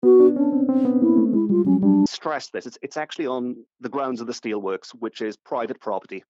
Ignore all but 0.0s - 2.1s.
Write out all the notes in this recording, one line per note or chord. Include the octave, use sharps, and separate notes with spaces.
B3 F#4
D4
C#4 D4
C4
C4
B3
A#3 E4
A3
G#3 E4
G3 F4
F#3 C#4
G3 D4